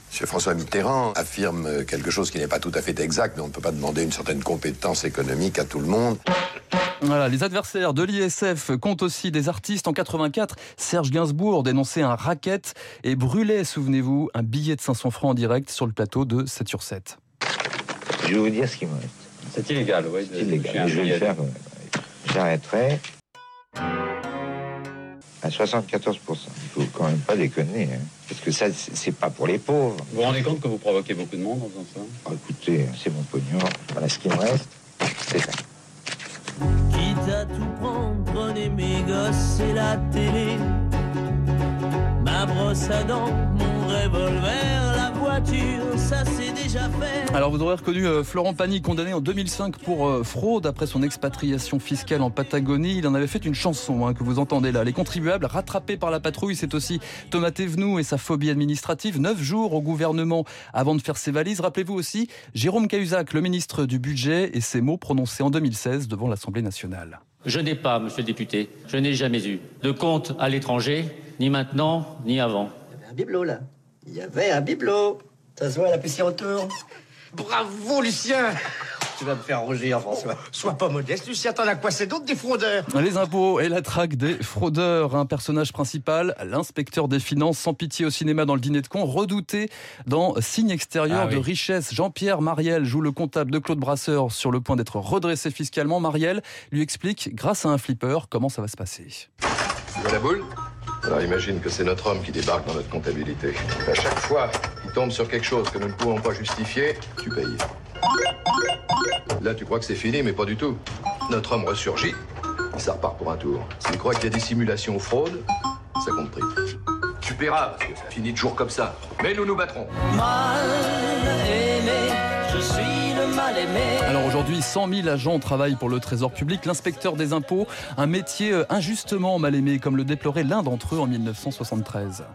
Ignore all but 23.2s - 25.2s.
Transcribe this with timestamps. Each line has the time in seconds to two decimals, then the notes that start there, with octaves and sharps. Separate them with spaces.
23.35 B4
23.76 F2 D#3 F#3 G3 B3 G4
24.23 C#3 F4
24.85 F#3